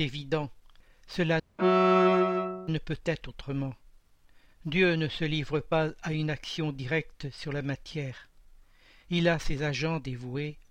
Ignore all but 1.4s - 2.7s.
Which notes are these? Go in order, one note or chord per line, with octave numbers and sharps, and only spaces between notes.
F#3 E5